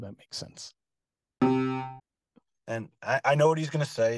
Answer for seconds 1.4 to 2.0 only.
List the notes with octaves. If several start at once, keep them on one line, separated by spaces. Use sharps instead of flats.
C3